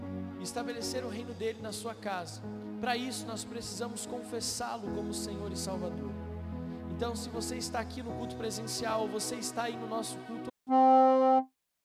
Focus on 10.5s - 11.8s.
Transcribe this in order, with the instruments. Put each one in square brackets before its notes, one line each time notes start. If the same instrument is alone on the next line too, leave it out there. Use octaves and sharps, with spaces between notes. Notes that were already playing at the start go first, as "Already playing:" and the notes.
[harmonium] C4